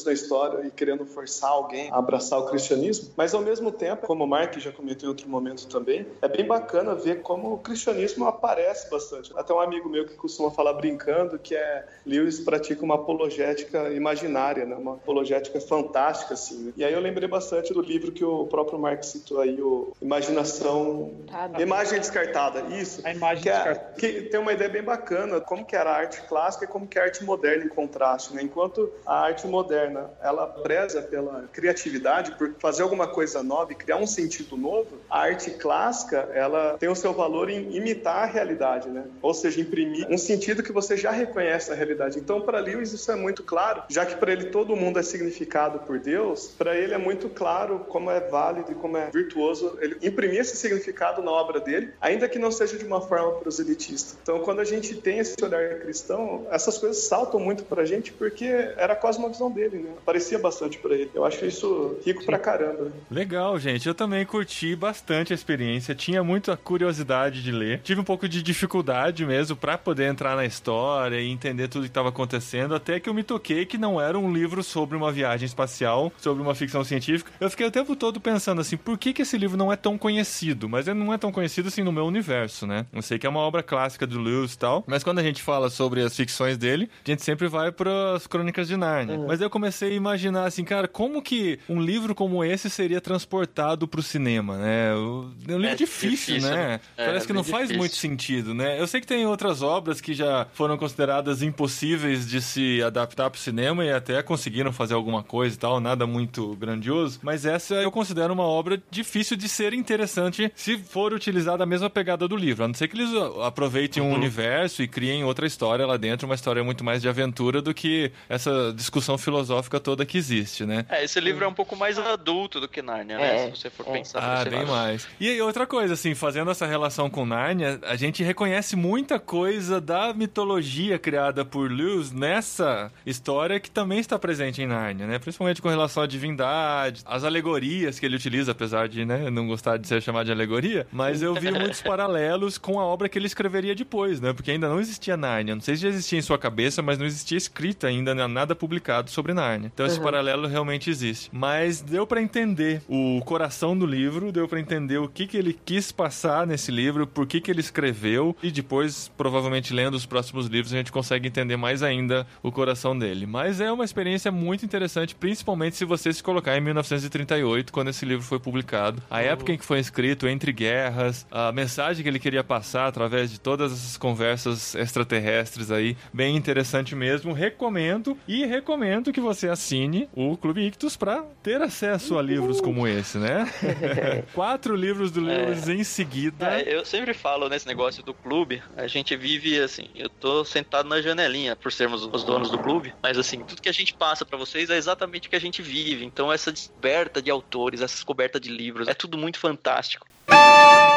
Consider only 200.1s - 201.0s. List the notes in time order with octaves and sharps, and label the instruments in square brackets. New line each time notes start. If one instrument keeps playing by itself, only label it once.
[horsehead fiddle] D5 A5